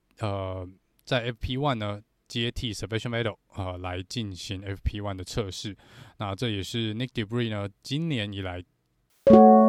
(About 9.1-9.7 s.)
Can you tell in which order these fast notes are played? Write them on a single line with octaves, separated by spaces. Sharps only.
C#5 A3 F#4